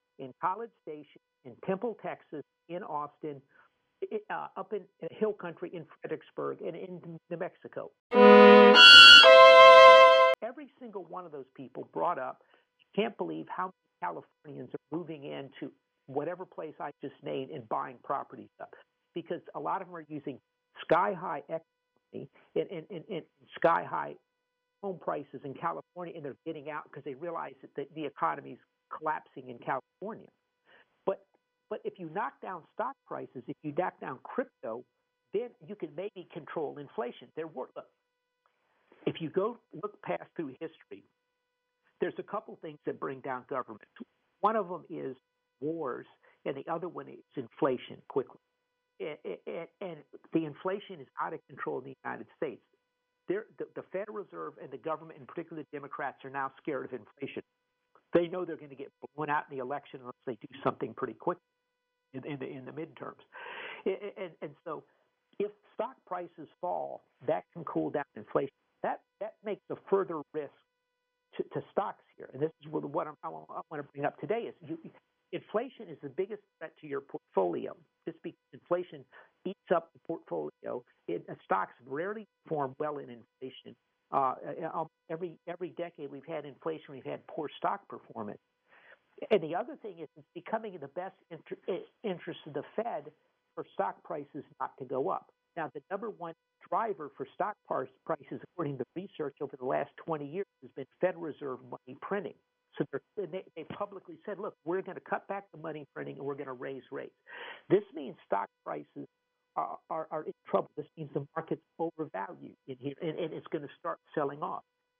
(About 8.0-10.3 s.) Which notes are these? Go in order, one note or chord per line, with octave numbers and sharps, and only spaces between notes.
G#3 B3
F6 F#6 G#6
C5 E5 C6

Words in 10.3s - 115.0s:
Every single one of those people brought up, you can't believe how many Californians are moving into whatever place I just named and buying properties up. Because a lot of them are using sky high equity and, and, and, and sky high home prices in California, and they're getting out because they realize that the, the economy is collapsing in California. But if you knock down stock prices, if you knock down crypto, then you can maybe control inflation. There were, look, if you go look past through history, there's a couple things that bring down government. One of them is wars, and the other one is inflation quickly. And, the inflation is out of control in the United States. The, the Federal Reserve and the government, in particular the Democrats, are now scared of inflation. They know they're going to get blown out in the election unless they do something pretty quick in, in the in the midterms, and, and so if stock prices fall, that can cool down inflation. That that makes a further risk to, to stocks here, and this is what, I'm, I, want, to bring up today is you, inflation is the biggest threat to your portfolio. Just because inflation eats up the portfolio, it, stocks rarely perform well in inflation. Uh, uh um, every every decade we've had inflation, we've had poor stock performance. And the other thing is it's becoming in the best inter- interest of the Fed for stock prices not to go up. Now, the number one driver for stock prices, according to research over the last 20 years, has been Fed Reserve money printing. So they, they publicly said, look, we're going to cut back the money printing and we're going to raise rates. This means stock prices are, are, are in trouble. This means the market's overvalued in here, and, and it's going to start selling off.